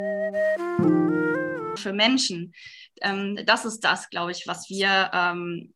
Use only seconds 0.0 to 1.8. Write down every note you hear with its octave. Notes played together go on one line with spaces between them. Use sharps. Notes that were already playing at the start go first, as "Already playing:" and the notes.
Already playing: G3 D#5
D#5
F4
F3
D#3 G4 A4
A#4
C5
A4